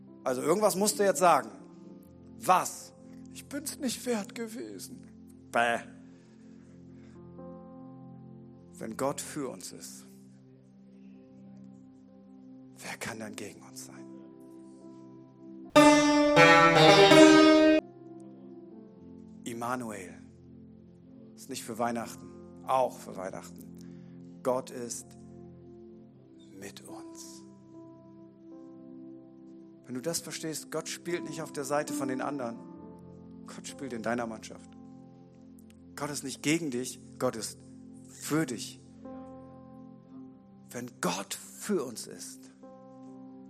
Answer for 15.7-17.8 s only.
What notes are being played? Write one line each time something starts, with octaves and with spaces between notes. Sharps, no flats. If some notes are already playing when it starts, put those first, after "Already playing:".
D4
E3
D#3
G3
D#4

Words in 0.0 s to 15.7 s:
Also irgendwas musst du jetzt sagen. Was? Ich bin's nicht wert gewesen. Bäh wenn Gott für uns ist, wer kann dann gegen uns sein?